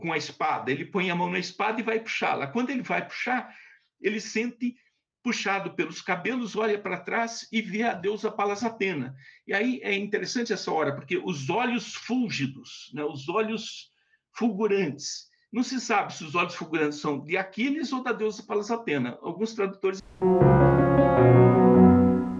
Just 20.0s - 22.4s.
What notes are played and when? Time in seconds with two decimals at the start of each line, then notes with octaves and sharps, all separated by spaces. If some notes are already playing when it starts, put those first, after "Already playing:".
20.22 F3 F#3
20.41 C#2
20.60 C#4
20.78 C#4
20.97 F3 C#4
21.17 B2
21.35 F#3 B3
21.55 F#3
21.74 F#2